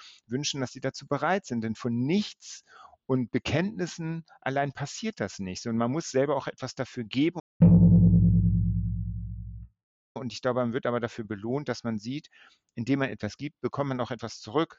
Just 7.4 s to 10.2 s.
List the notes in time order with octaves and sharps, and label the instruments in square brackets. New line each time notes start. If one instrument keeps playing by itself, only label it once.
[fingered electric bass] A#1 G#2 E3 F3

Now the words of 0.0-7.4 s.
wünschen, dass sie dazu bereit sind, denn von nichts und Bekenntnissen allein passiert das nicht. Und man muss selber auch etwas dafür geben.